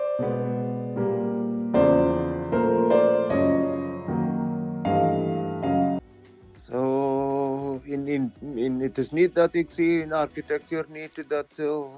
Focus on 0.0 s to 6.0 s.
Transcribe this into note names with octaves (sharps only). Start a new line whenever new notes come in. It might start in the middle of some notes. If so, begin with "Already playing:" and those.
Already playing: C5 D5
B2 G#3 B3
A#2 G3 A#3
E2 C#3 F3 C5 D5
A#2 F3 A3 A#4 C5
C5 D5
F#2 C#3 F3 C#5 D#5
F#2 D#3 F#3 A#3
G2 E3 A3 D#5 F5
F#2 C#3 F#3 D#5 F5